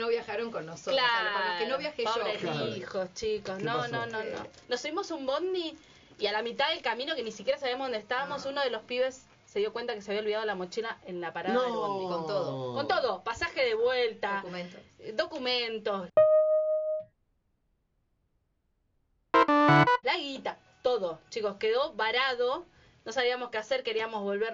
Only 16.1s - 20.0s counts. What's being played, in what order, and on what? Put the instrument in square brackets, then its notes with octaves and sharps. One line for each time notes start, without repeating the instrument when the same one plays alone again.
[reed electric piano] D#5
[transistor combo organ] E4 A#4 C5
D4
D3 E4 F#5
B4